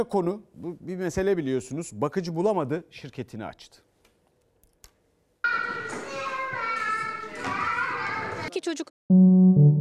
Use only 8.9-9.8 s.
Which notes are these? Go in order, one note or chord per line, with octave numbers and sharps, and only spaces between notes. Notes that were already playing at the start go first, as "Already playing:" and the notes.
F#3
D3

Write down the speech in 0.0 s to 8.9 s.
konu, bu bir mesele biliyorsunuz. Bakıcı bulamadı, şirketini açtı. Çocuk